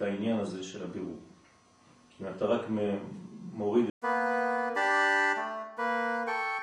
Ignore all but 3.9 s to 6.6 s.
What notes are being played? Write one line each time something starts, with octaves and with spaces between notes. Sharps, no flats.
A#3 B3 B4
D4 G4 A5 B5
A3
A#3 B4
A4 G5 C#6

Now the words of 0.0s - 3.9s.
העניין הזה של הבירור. כי אם אתה רק מוריד